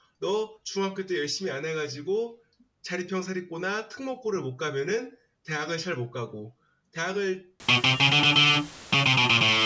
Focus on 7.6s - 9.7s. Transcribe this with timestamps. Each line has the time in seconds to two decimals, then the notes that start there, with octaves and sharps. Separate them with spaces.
7.69 B2
7.84 C3
8.00 C#3
8.12 D3
8.24 D3
8.36 D3
8.94 C#3
9.06 C3
9.18 B2
9.30 A#2
9.42 A2